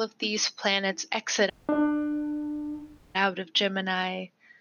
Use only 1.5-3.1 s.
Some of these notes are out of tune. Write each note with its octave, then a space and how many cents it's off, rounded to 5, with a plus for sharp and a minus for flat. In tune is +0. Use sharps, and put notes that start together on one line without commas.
D4 +25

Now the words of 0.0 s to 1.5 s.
of these planets exit